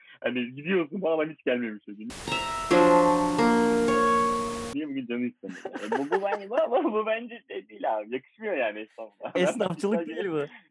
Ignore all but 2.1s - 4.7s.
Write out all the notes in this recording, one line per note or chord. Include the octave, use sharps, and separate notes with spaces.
E5 A#5
F3 F#3 D4
A#3
C#5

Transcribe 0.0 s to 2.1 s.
Hani gidiyorsun falan hiç gelmemiş o gün.